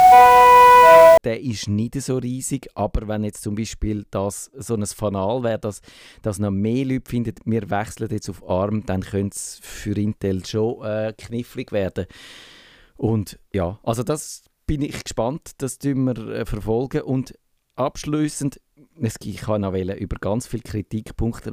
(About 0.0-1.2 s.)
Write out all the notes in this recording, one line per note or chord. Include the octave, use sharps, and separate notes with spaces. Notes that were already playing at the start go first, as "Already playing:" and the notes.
Already playing: F#5
B4
E5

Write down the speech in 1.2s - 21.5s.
der ist nicht so riesig, aber wenn jetzt zum Beispiel das so ein Fanal wäre, dass, dass noch mehr Leute finden, wir wechseln jetzt auf ARM, dann könnte es für Intel schon äh, knifflig werden. Und ja, also das bin ich gespannt, das tun wir äh, verfolgen. Und abschließend, ich kann noch über ganz viele Kritikpunkte